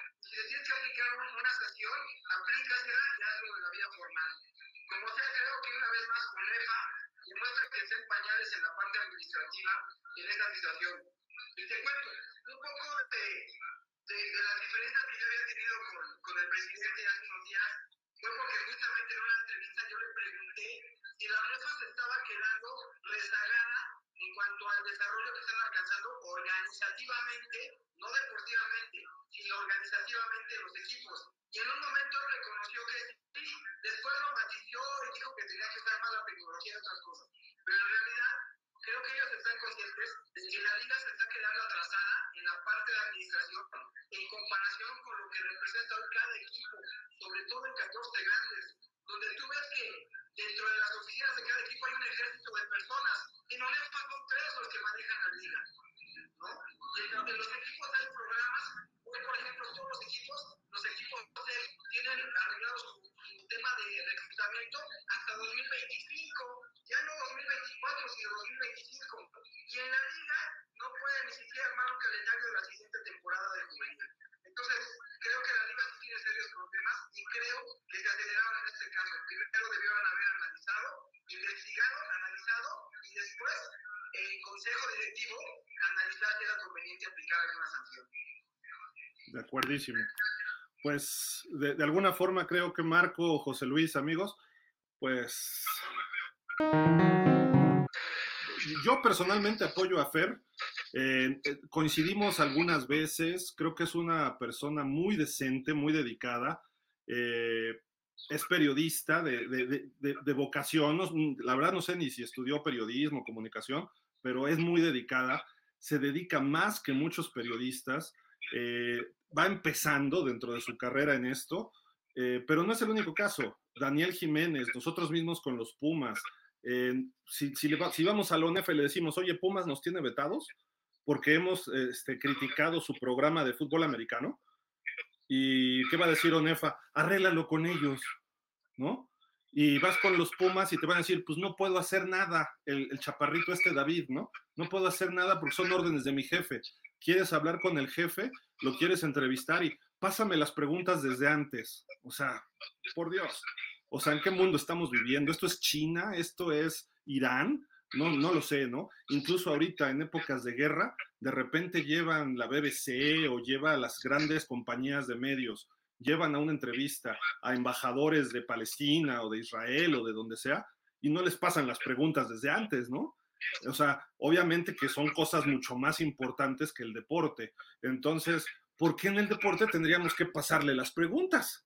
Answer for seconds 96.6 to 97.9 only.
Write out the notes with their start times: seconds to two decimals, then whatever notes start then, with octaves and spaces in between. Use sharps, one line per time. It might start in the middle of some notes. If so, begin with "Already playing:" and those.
Already playing: D#4
96.73 D#3
96.86 E3
96.99 F#3
97.26 D#3 C4
97.53 C#3 F#3
97.62 D#3
97.71 C#3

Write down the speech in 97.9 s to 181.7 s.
yo personalmente apoyo a Fer. Eh, eh, coincidimos algunas veces, creo que es una persona muy decente, muy dedicada. Eh, es periodista de, de, de, vocación, la verdad no sé ni si estudió periodismo, comunicación, pero es muy dedicada, se dedica más que muchos periodistas, va empezando dentro de su carrera en esto, pero no es el único caso. Daniel Jiménez, nosotros mismos con los Pumas, eh, si, vamos a la ONEF y le decimos, oye, Pumas nos tiene vetados porque hemos este, criticado su programa de fútbol americano, ¿y qué va a decir ONEFA? Arréglalo con ellos, ¿no? y vas con los Pumas y te van a decir, pues no puedo hacer nada, el, chaparrito este David, ¿no? No puedo hacer nada porque son órdenes de mi jefe. ¿Quieres hablar con el jefe? ¿Lo quieres entrevistar? Y pásame las preguntas desde antes. O sea, por Dios. O sea, ¿en qué mundo estamos viviendo? ¿Esto es China? ¿Esto es Irán? No, no lo sé, ¿no? Incluso ahorita en épocas de guerra, de repente llevan la BBC o lleva a las grandes compañías de medios, llevan a una entrevista a embajadores de Palestina o de Israel o de donde sea, y no les pasan las preguntas desde antes, ¿no? O sea, obviamente que son cosas mucho más importantes que el deporte. Entonces, ¿por qué en el deporte tendríamos que pasarle las preguntas?